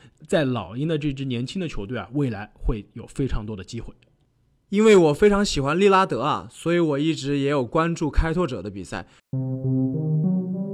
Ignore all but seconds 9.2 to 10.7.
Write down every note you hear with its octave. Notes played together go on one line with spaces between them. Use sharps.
C3
C3
D#3
F#3
G3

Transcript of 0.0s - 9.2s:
在老鹰的这支年轻的球队啊，未来会有非常多的机会。因为我非常喜欢利拉德啊，所以我一直也有关注开拓者的比赛。